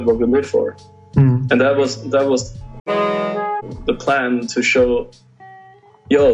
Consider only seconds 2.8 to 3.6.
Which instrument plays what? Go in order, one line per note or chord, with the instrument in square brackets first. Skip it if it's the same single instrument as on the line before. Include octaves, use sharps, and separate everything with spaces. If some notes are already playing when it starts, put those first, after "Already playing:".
[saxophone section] E3 F#3 G#3
[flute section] G#4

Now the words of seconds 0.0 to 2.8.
and what we live for. mm, And that was that was